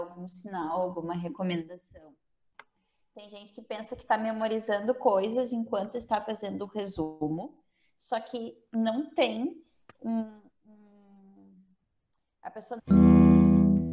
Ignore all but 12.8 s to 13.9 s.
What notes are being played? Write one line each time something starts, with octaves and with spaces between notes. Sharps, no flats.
E2 G3